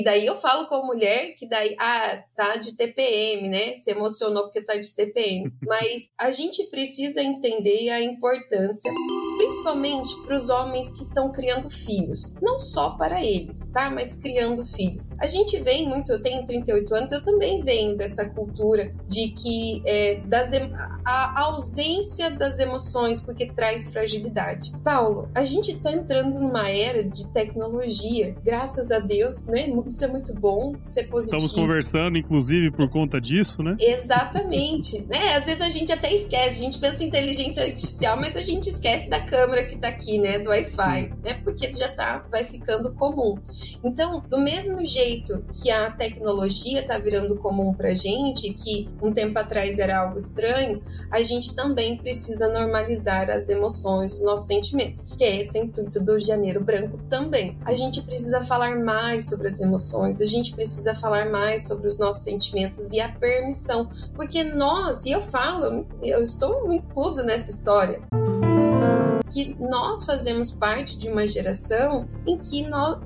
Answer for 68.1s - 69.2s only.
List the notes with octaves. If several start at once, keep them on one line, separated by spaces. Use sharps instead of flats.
A#2 A4
G3
A#2 E4
A3 D4
A#2 C4
A#3
F3 A3
D3 A3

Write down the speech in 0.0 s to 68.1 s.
daí eu falo com a mulher que daí, ah, tá de TPM, né? Se emocionou porque tá de TPM. Mas a gente precisa entender a importância principalmente para os homens que estão criando filhos, não só para eles, tá? Mas criando filhos. A gente vem muito, eu tenho 38 anos, eu também venho dessa cultura de que é, das, a ausência das emoções porque traz fragilidade. Paulo, a gente está entrando numa era de tecnologia, graças a Deus, né? Isso é muito bom, isso é positivo. Estamos conversando, inclusive, por conta disso, né? Exatamente. né? Às vezes a gente até esquece, a gente pensa em inteligência artificial, mas a gente esquece da câmera que está aqui, né? Do Wi-Fi, né? Porque já tá, vai ficando comum. Então, do mesmo jeito que a tecnologia está virando comum pra gente, que um tempo atrás era algo estranho, a gente também precisa normalizar as emoções, os nossos sentimentos, que é esse intuito do Janeiro Branco também. A gente precisa falar mais sobre as emoções, a gente precisa falar mais sobre os nossos sentimentos e a permissão, porque nós, e eu falo, eu estou incluso nessa história,